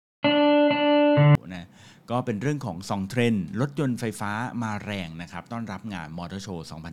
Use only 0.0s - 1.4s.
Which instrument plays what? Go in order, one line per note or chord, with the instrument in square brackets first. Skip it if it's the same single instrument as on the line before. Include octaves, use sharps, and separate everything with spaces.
[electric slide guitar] D4
D4
D3